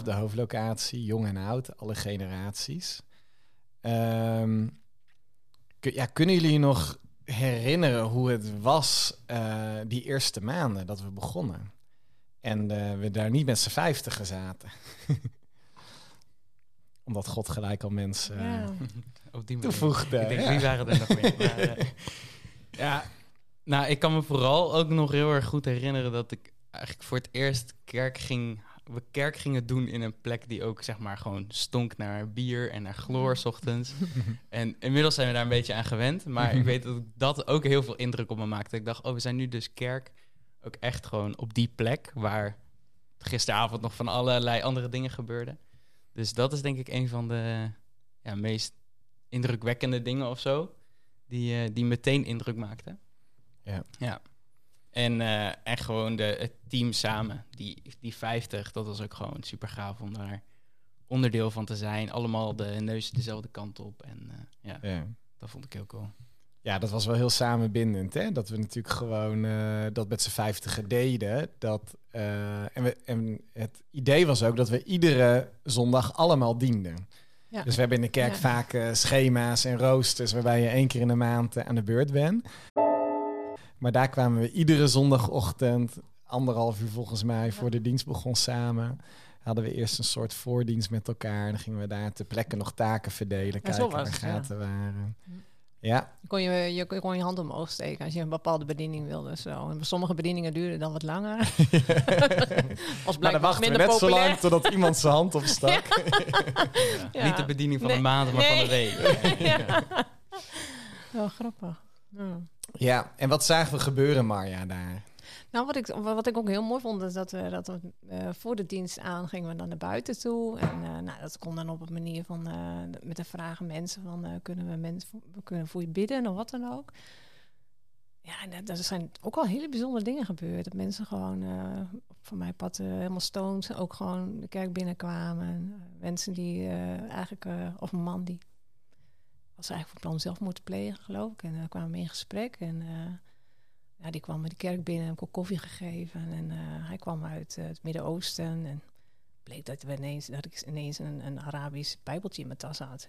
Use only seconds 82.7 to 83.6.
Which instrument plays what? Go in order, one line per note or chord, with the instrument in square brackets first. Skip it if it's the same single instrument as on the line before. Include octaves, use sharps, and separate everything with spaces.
[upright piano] D4 G#4 C5 D#5 E5 A5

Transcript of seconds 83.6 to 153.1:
Maar daar kwamen we iedere zondagochtend... anderhalf uur volgens mij ja. voor de dienst begon samen... hadden we eerst een soort voordienst met elkaar. En dan gingen we daar ter plekke nog taken verdelen. kijken waar gaten waren. Ja. Je kon je, je kon je hand omhoog steken als je een bepaalde bediening wilde. Zo. En sommige bedieningen duurden dan wat langer. als maar dan wachten we net populair. zo lang totdat iemand zijn hand opstak. ja. Ja. Niet de bediening van nee. de maand, maar nee. van de week. ja. Wel grappig. Ja, en wat zagen we gebeuren, Marja, daar? Nou, wat ik, wat ik ook heel mooi vond, is dat we, dat we eh, voor de dienst aan gingen we dan naar buiten toe. En uh, nou, dat kon dan op een manier van, uh, met de vragen mensen van, kunnen we mensen kunnen voor je bidden of wat dan ook. Ja, en er zijn ook al hele bijzondere dingen gebeurd. Dat mensen gewoon, van mijn pad helemaal stoned, ook gewoon de kerk binnenkwamen. Mensen die eigenlijk, of een man die was eigenlijk van plan zelf moeten plegen, geloof ik. En dan kwamen we in gesprek en ja, die kwam met de kerk binnen, heb ik ook koffie gegeven. En uh, hij kwam uit uh, het Midden-Oosten. En bleek dat, we ineens, dat ik ineens een, een Arabisch bijbeltje in mijn tas had.